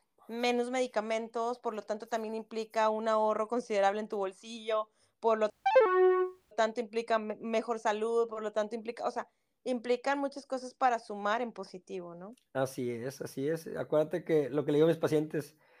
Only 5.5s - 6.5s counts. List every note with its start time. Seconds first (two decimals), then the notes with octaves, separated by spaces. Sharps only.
5.66 G5
5.71 A5
5.76 C5
5.81 A4
5.86 F#4